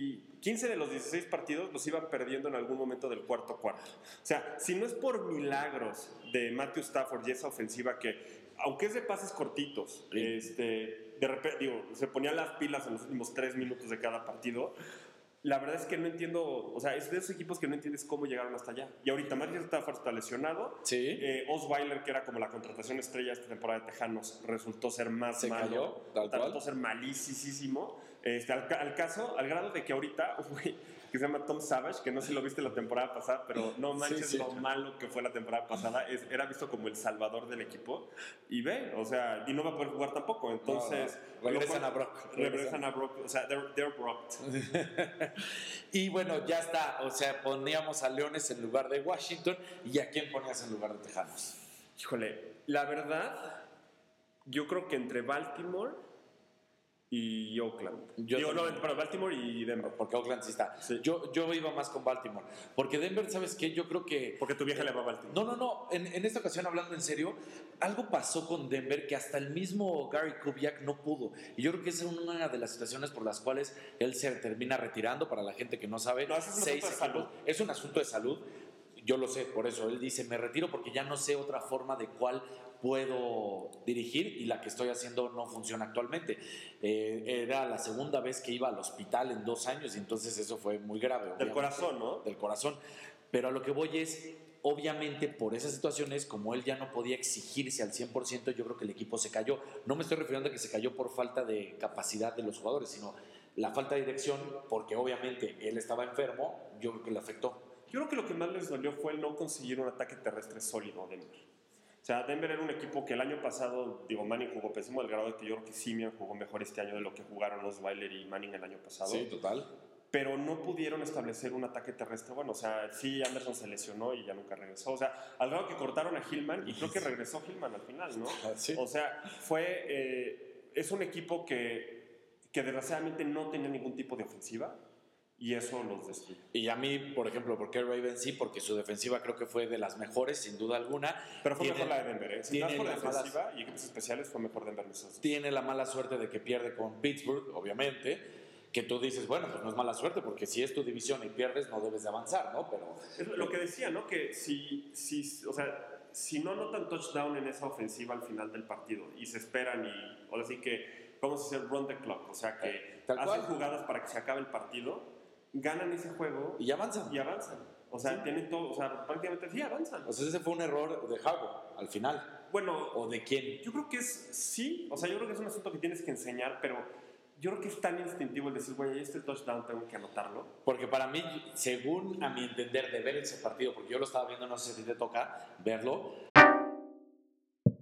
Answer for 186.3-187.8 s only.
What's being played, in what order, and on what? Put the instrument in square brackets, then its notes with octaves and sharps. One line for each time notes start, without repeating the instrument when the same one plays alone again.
[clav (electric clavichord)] C4 D4 D#4 F#4 G4 D5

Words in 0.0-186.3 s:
15 de los 16 partidos los iban perdiendo en algún momento del cuarto cuarto. O sea, si no es por milagros de Matthew Stafford y esa ofensiva que, aunque es de pases cortitos, este, de repente, digo, se ponían las pilas en los últimos 3 minutos de cada partido, la verdad es que no entiendo, o sea, es de esos equipos que no entiendes cómo llegaron hasta allá. Y ahorita Matthew Stafford está lesionado. Sí. Eh, Osweiler, que era como la contratación estrella esta temporada de Tejanos, resultó ser más Se malo. Cayó, resultó ser malísimo. Este, al, caso, al grado de que ahorita, que se llama Tom Savage, que no sé si lo viste la temporada pasada, pero no manches lo malo que fue la temporada pasada. Es, era visto como el salvador del equipo. Y ve, o sea, y no va a poder jugar tampoco. Entonces. Regresan a Brock. Regresan, a Brock. O sea, they're, they're y bueno, ya está. O sea, poníamos a Leones en lugar de Washington. ¿Y a quién ponías en lugar de Tejanos? Híjole, la verdad, yo creo que entre Baltimore y Oakland. Yo Digo, no, para Baltimore y Denver. Porque Oakland sí está. Yo, yo iba más con Baltimore. Porque Denver, ¿sabes qué? Yo creo que. Porque tu vieja le va a Baltimore. No, no, no. En, en, esta ocasión, hablando en serio, algo pasó con Denver que hasta el mismo Gary Kubiak no pudo. Y yo creo que esa es una de las situaciones por las cuales él se termina retirando. Para la gente que no sabe, no, es, un seis salud. es un asunto de salud. Yo lo sé, por eso él dice, me retiro porque ya no sé otra forma de cuál puedo dirigir y la que estoy haciendo no funciona actualmente. Eh, era la segunda vez que iba al hospital en dos años y entonces eso fue muy grave. Del corazón, ¿no? Del corazón. Pero a lo que voy es, obviamente por esas situaciones, como él ya no podía exigirse al 100%, yo creo que el equipo se cayó. No me estoy refiriendo a que se cayó por falta de capacidad de los jugadores, sino la falta de dirección, porque obviamente él estaba enfermo, yo creo que le afectó. Yo creo que lo que más les dolió fue el no conseguir un ataque terrestre sólido a Denver. O sea, Denver era un equipo que el año pasado, digo, Manning jugó pésimo, al grado de que yo creo que Simeon jugó mejor este año de lo que jugaron los Weiler y Manning el año pasado. Sí, total. Pero no pudieron establecer un ataque terrestre. Bueno, o sea, sí, Anderson se lesionó y ya nunca regresó. O sea, al grado que cortaron a Hillman y creo que regresó Hillman al final, ¿no? Sí. O sea, fue. Eh, es un equipo que que desgraciadamente no tenía ningún tipo de ofensiva y eso los destruye. Y a mí, por ejemplo, ¿por qué Ravens sí? Porque su defensiva creo que fue de las mejores, sin duda alguna. Pero fue Tiene- mejor la de Denver, ¿eh? Si tiene das por las defensiva y equipos especiales, fue mejor Denver en esos. tiene la mala suerte de que pierde con Pittsburgh, obviamente, que tú dices, bueno, pues no es mala suerte, porque si es tu división y pierdes, no debes de avanzar, ¿no? Pero Es lo que decía, ¿no? Que si, si, o sea, si no notan touchdown en esa ofensiva al final del partido y se esperan y, ahora sí que, vamos a hacer run the clock, o sea, que hacen jugadas para que se acabe el partido, ganan ese juego y avanzan. y avanzan. O sea, tienen todo, o sea, prácticamente sí avanzan. O sea, ese fue un error de Harbaugh al final. Bueno, ¿O de quién? yo creo que es, sí, o sea, yo creo que es un asunto que tienes que enseñar, pero yo creo que es tan instintivo el decir, güey, este touchdown tengo que anotarlo. Porque para mí, según a mi entender de ver ese partido, porque yo lo estaba viendo, no sé si te toca verlo,